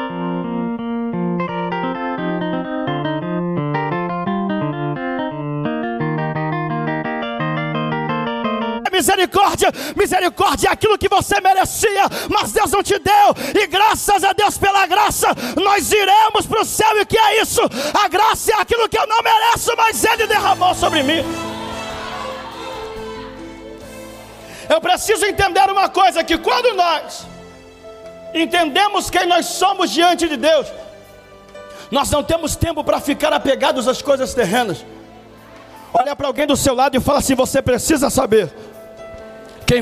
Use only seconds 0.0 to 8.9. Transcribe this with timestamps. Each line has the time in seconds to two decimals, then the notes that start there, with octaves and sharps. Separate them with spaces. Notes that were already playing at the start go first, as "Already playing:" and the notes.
Already playing: C4 A#4 D5
0.10 F3
0.44 A#3
0.79 A#3
1.13 F3
1.40 C5
1.48 F3 A#4 D5
1.72 G4 A#4
1.83 C4
1.95 F4 A4
2.18 F3 D#4 G4
2.41 D#4
2.53 C4
2.65 D#4
2.87 D3 F4
3.05 D#4
3.22 F3 D#4
3.57 D3
3.74 G4 A#4
3.91 F3 F4 A4
4.09 F4
4.26 G3 F4
4.50 D#4
4.61 D3
4.73 F4
4.96 C4 F4
5.19 D#4
5.31 D3
5.65 A#3 D#4
5.83 F4
6.00 D#3 F4
6.18 D#4 G4
6.35 D#3 D#4 G4
6.52 F4
6.70 A#3 F4
6.87 D#4 G4
7.04 A#3 D#4 G4
7.22 D5 F5
7.40 D#3 C5 D#5
7.57 D5 F5
7.74 A#3 C5 D#5
7.92 G4 A#4
8.09 A#3 A4 C5
8.27 A#4 D5
8.44 A3 C5 D#5
8.61 A#4 D5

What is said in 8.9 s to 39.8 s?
é misericórdia? Misericórdia é aquilo que você merecia, mas Deus não te deu, e graças a Deus pela graça, nós iremos para o céu, e o que é isso? A graça é aquilo que eu não mereço, mas Ele derramou sobre mim. Eu preciso entender uma coisa: que quando nós entendemos quem nós somos diante de Deus, nós não temos tempo para ficar apegados às coisas terrenas. Olha para alguém do seu lado e fala assim: você precisa saber quem